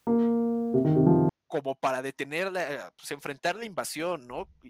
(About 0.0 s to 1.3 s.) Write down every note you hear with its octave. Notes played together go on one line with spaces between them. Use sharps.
A#3
C3
D#3
C3
F3